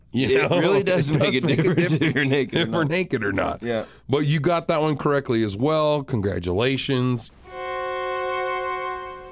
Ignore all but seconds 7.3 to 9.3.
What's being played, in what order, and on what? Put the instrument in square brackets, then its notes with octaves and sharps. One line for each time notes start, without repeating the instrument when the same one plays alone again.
[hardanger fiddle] F#4 C5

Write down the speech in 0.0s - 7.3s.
You It know? really does make a difference if you're naked or If we're not. naked or not. Yeah. But you got that one correctly as well. Congratulations.